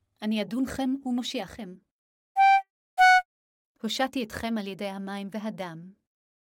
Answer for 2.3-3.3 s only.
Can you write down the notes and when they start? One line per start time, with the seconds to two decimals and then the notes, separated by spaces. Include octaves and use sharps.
2.37 G5
2.99 F#5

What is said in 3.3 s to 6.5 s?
הושעתי אתכם על ידי המים והדם.